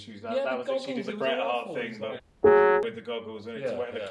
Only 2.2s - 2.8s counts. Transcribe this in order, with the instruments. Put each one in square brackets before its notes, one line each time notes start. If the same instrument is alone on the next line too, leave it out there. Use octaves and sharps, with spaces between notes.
[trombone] F#3 [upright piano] G#4